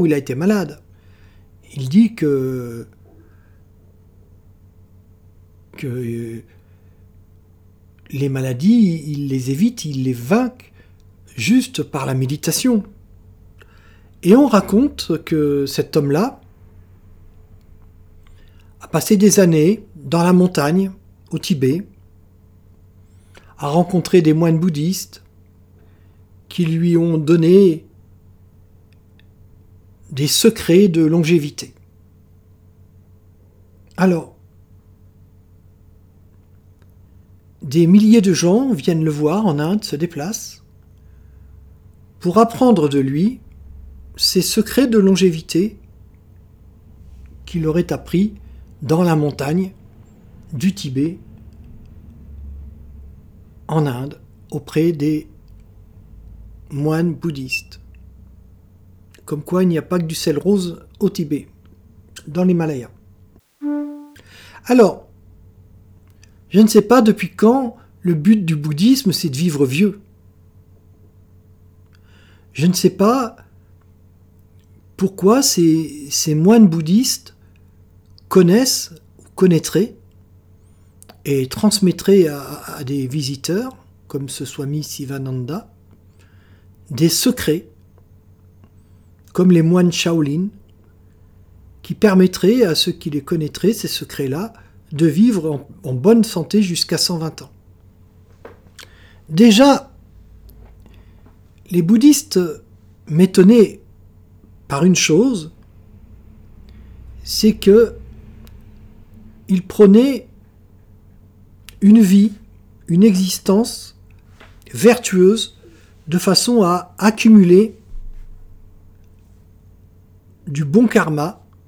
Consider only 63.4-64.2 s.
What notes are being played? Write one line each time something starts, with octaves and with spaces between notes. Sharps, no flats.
D4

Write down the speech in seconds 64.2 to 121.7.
Alors, je ne sais pas depuis quand le but du bouddhisme c'est de vivre vieux. Je ne sais pas pourquoi ces, moines bouddhistes connaissent, connaîtraient et transmettraient à, des visiteurs, comme ce Swami Sivananda, des secrets, comme les moines Shaolin, qui permettraient à ceux qui les connaîtraient, ces secrets-là, de vivre en, bonne santé jusqu'à 120 ans. Déjà, les bouddhistes m'étonnaient par une chose, c'est que il prenait une vie, une existence vertueuse de façon à accumuler du bon karma